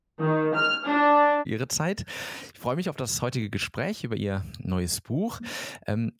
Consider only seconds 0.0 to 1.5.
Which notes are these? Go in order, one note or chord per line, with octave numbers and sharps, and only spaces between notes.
D#3
F6
D4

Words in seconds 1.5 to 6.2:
Ihre Zeit. Ich freue mich auf das heutige Gespräch über Ihr neues Buch. Ähm,